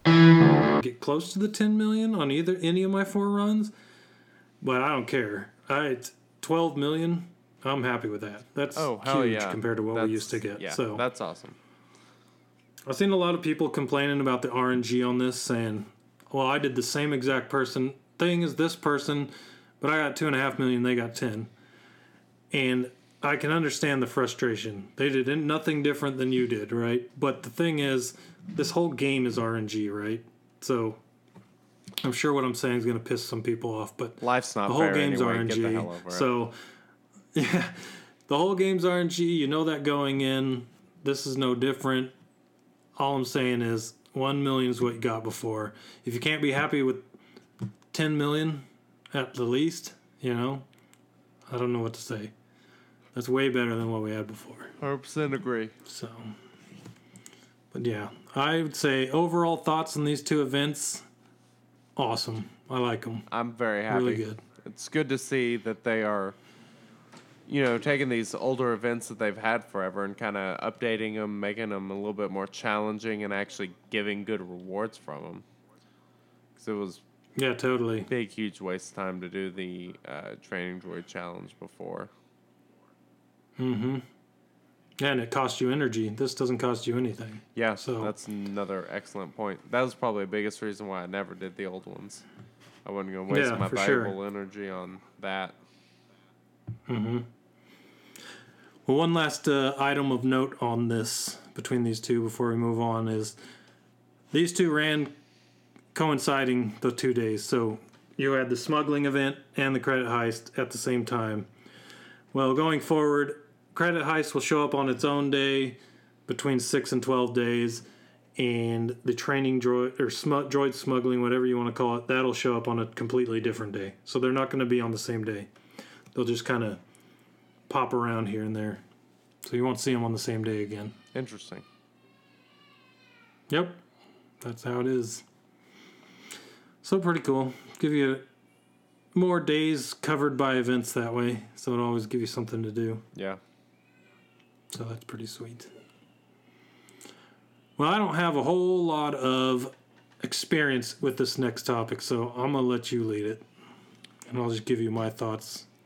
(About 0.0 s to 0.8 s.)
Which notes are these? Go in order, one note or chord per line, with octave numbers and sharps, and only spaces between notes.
E3
D2
D2